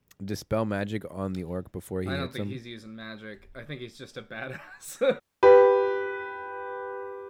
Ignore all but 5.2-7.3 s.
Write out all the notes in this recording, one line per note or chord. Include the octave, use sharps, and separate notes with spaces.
G4 B4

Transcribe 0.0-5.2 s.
dispel magic on the orc before he I don't hits think him? he's using magic. I think he's just a badass.